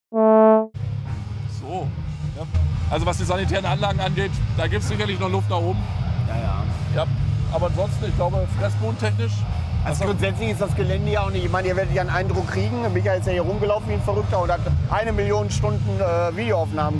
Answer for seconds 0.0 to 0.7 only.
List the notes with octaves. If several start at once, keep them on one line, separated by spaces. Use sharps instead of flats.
A3